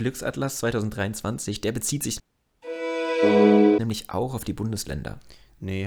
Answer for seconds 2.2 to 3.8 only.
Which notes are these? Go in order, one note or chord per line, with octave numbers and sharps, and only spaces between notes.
E4 B4
G#2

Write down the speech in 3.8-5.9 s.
nämlich auch auf die Bundesländer. Nee,